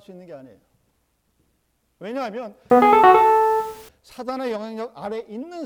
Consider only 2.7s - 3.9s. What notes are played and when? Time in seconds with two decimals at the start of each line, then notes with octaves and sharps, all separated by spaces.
2.71 B3
2.82 G#4
2.93 A4
3.04 F#4
3.14 A4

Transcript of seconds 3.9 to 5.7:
사단의 영향력 아래 있는